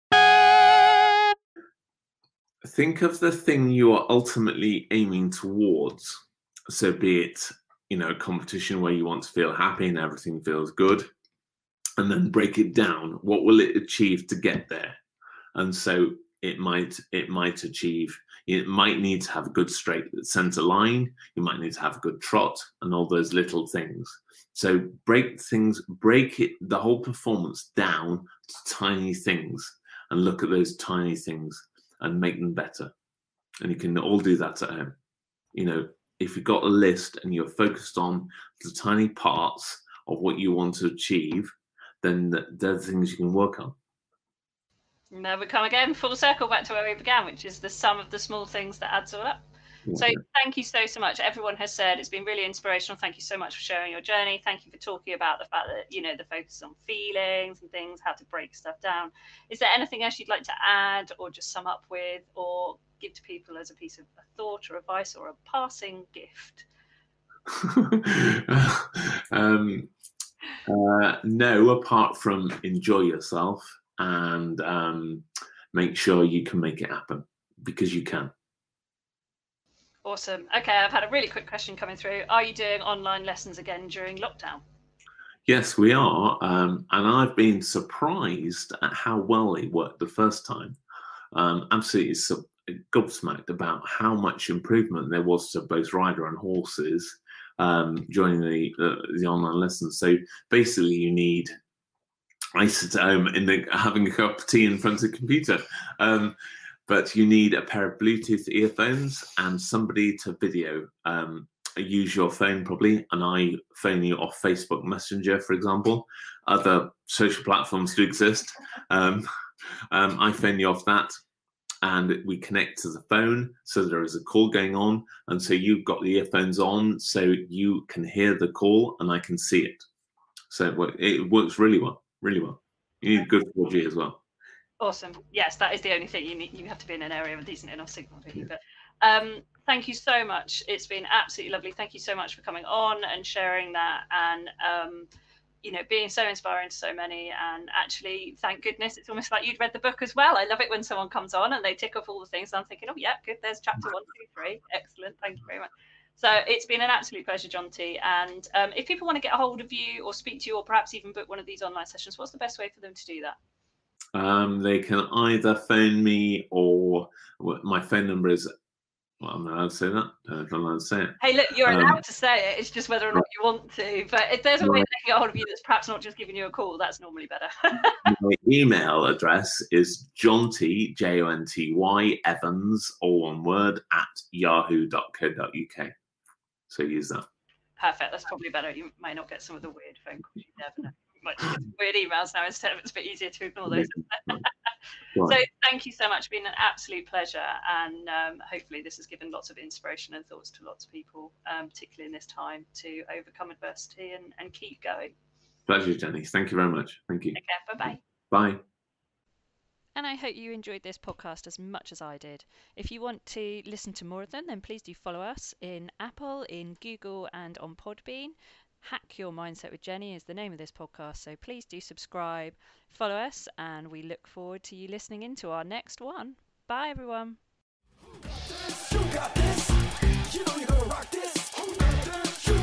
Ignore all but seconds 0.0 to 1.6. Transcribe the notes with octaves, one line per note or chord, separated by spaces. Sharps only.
G#4 F#5